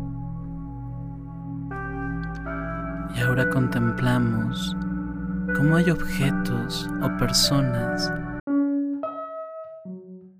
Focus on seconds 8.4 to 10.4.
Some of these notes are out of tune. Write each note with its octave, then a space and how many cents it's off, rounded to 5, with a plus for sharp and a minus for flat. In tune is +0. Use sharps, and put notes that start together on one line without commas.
C#4 +35
E5 -45
F#3 +5